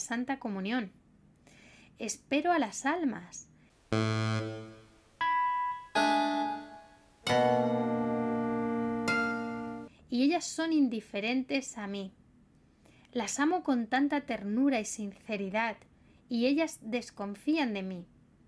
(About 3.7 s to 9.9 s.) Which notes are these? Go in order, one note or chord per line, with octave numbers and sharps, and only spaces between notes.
A2
B5 G#6
G#3 A3 D4 G#5
B2 A#3 D4 F#5
F5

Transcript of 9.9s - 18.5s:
y ellas son indiferentes a mí. Las amo con tanta ternura y sinceridad, y ellas desconfían de mí.